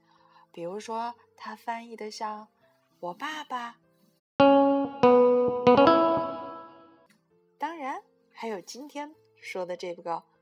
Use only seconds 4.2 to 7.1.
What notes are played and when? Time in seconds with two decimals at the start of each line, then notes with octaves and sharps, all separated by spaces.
4.40 C#4
5.03 B3
5.67 B3
5.77 C#4
5.87 E4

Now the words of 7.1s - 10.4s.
当然还有今天说的这个